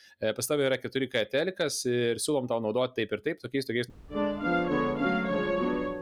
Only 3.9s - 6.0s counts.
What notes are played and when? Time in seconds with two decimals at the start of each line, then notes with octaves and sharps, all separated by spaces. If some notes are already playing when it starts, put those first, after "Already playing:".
4.11 D3 G#3 D4 D5
4.40 F3 B3 D4 F5
4.70 D3 G#3 B3 C#5
4.99 F#3 A3 C#4 F5
5.29 D3 F3 G#3 C#5
5.58 F#3 B3 D4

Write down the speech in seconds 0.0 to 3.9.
e, pas tavai yra 4K telikas ir siūlom tau naudoti taip ir taip, tokiais tokiais